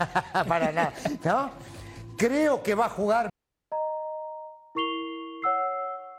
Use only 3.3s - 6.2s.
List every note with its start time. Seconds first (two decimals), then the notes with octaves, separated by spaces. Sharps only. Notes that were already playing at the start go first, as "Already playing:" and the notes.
3.72 D#5 A#5
4.75 E4 A#4 C#6 C7 F7 G7
5.42 C#5 F#5 E6 C7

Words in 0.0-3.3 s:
Para nada, ¿no? Creo que va a jugar